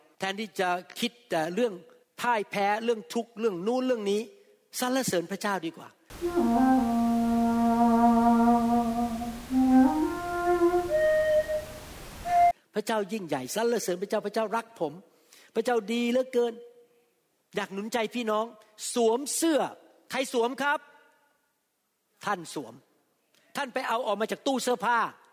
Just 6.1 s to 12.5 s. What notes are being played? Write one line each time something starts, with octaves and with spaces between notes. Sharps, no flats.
F4
A#3
C4
C4
A#3
C4
C4
D#4
F4
D#5
F5